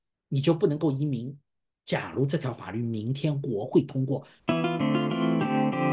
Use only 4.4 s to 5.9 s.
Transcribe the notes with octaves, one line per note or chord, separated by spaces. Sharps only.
E3 B3 E4
F4
D3 A3 C4
F4
E3 A3 C4 F4
D3 A3 C4 G4
D3 F3 C4 G4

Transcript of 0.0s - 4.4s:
你就不能够移民。假如这条法律明天国会通过，